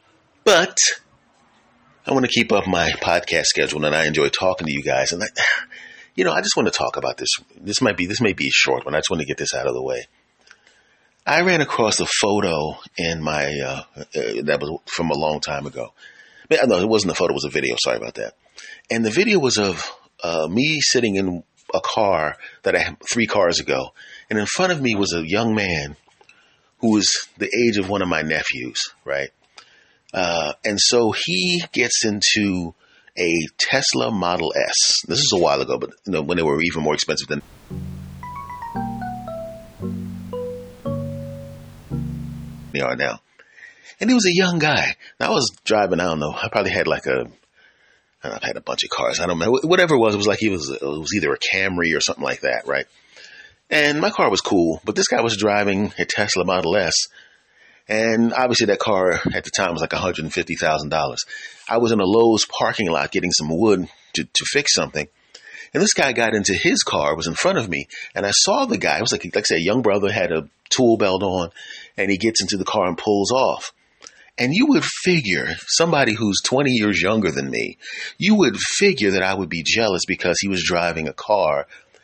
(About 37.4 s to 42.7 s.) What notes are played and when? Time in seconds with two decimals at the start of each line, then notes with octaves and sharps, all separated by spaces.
37.70 E2 C#3 F#3
38.23 B5
38.36 C#6
38.50 B5
38.62 A#5
38.75 B1 B2 G3 A#3 G5
39.02 F#5
39.28 E5
39.80 G2 F#3 A#3
40.33 B4
40.85 G2 D3 A#3 C#5
41.90 C#2 C#3 E3 A#3